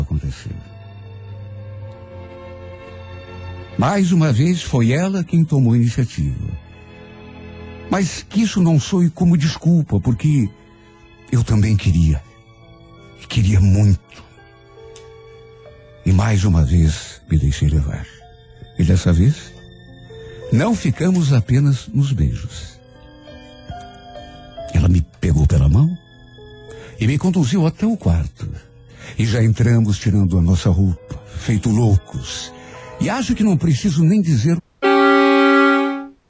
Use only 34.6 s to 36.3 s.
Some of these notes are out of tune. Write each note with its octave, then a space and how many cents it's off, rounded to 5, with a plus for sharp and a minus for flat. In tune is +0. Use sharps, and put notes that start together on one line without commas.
C#4 +0 G4 +0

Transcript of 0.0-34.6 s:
aconteceu. Mais uma vez foi ela quem tomou a iniciativa. Mas que isso não soe como desculpa, porque eu também queria queria muito. E mais uma vez me deixei levar. E dessa vez, não ficamos apenas nos beijos. Pegou pela mão e me conduziu até o quarto. E já entramos tirando a nossa roupa, feito loucos. E acho que não preciso nem dizer